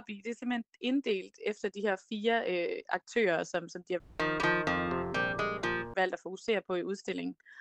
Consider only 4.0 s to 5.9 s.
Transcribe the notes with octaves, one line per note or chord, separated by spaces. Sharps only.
D#3 F3
G3
D#3 F3
F2 F3
C3
A#1 G3
G3 G#3
A#2 F3